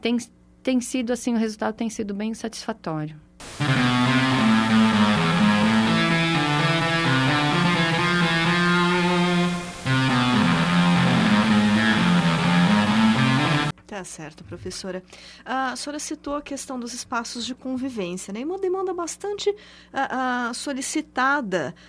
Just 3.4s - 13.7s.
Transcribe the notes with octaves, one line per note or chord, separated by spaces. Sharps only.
D3
C3
B2
C3
B2
A2
A2
G#2
E2
F2
G#2
A2
E3
E3
D3
E3
E3
C3
D3
F3
F3
E3
E3
F3
E3
F3
C3
B2
G#2
F2
E2
F2
C3
B2
A2
G#2
A2
G#2
A2
G#2
F2
E2
E2
F2
G#2
G#2
A2
C3
D3
E3
D3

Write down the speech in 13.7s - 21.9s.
Tá certo, professora. A senhora citou a questão dos espaços de convivência, né? E uma demanda bastante uh, uh, solicitada